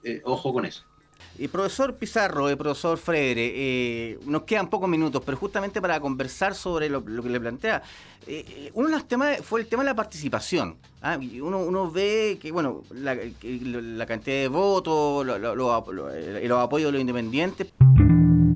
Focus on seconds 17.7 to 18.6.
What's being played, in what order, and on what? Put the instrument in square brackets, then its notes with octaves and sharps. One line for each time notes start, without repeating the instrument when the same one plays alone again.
[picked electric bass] C3
D2 G#2 D4
D#1 E3 D4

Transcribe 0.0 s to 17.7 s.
eh, ojo con eso. Y profesor Pizarro, eh, profesor Fredere, eh, nos quedan pocos minutos, pero justamente para conversar sobre lo, que le plantea, eh, uno de los temas fue el tema de la participación. ¿ah? Uno, ve que, bueno, la, cantidad de votos, los apoyos de los independientes,